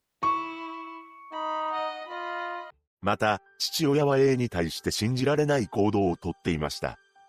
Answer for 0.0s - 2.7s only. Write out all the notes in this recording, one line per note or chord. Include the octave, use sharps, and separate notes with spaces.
E4 C#6
D#4 B5
D#5 F#5
F4 D#5 B5